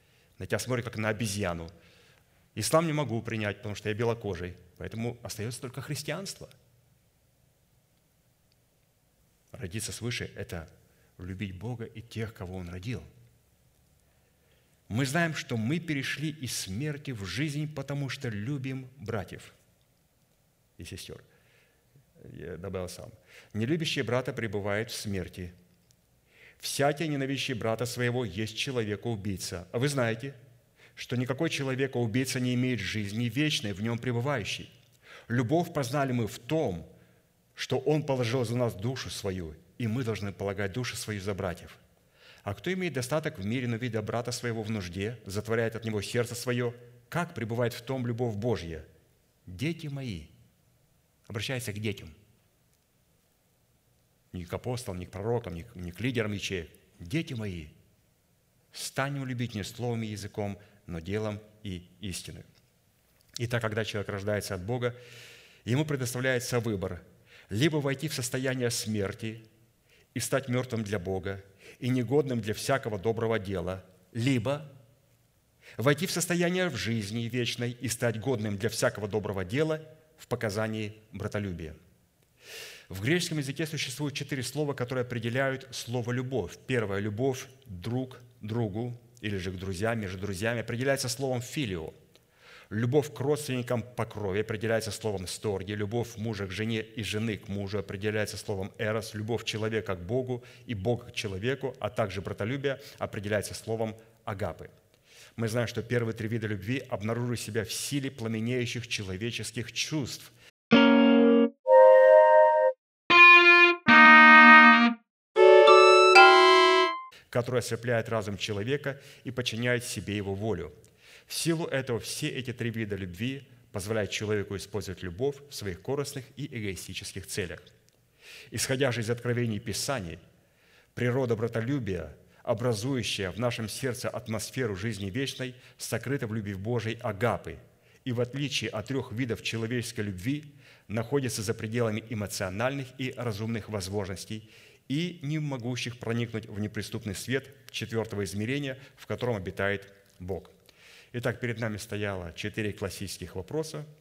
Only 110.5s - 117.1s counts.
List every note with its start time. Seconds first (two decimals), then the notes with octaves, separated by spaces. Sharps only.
110.72 A#3 C#4 A#4
111.67 C5 D#5 A#5
113.11 F4 C6
113.89 A#3 D#4
115.37 F#4 A4 C#5 D5
115.67 F#4 D6 E6
116.15 E4 G5 C6 F6 E7